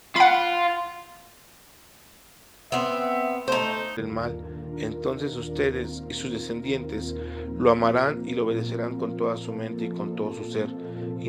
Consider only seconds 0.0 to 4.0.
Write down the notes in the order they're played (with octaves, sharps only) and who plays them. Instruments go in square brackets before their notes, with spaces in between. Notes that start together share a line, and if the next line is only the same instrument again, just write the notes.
[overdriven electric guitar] F4 [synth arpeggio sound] F#5 B5
[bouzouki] B3 C4 [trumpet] E5
[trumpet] A3 [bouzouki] D#4 C5